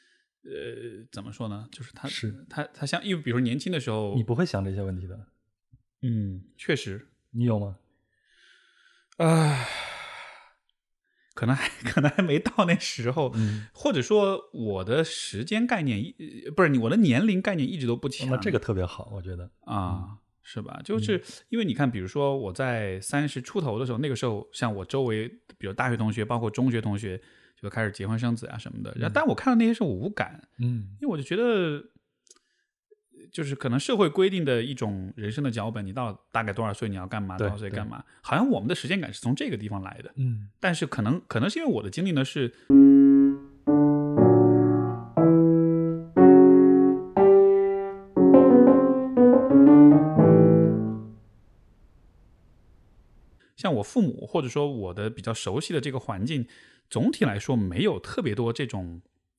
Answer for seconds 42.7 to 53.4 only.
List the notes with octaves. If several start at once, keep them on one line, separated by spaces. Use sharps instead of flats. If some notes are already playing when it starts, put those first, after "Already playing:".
Already playing: C#3 C#4
D3 D4
A#2 F#3
E3 E4
C#3 F#3 F#4
G3 G4
C#3 F#3
C4
B3
C4
B3
C4
C#3 C#4
D3 D4
D#3 D#4
A2 E3 G3